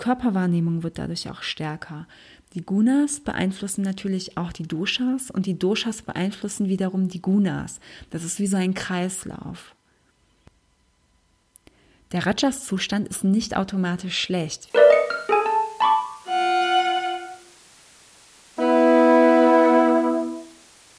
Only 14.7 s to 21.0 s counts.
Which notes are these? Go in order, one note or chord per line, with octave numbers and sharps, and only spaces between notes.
A#4 B4 D5 E5
D#5 C#7
F6
G#4 A4 G#5
A5
A5 B5 C#6 D6
F4 F#5
B3 E4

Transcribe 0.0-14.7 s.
Körperwahrnehmung wird dadurch auch stärker. Die Gunas beeinflussen natürlich auch die Doshas und die Doshas beeinflussen wiederum die Gunas. Das ist wie so ein Kreislauf. Der Rajas-Zustand ist nicht automatisch schlecht.